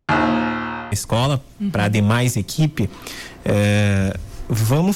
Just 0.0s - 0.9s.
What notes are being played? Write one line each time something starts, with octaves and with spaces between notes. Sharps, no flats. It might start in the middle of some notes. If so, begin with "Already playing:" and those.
A#1 D#2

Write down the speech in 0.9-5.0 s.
escola, uhum. para a demais equipe. É, vamos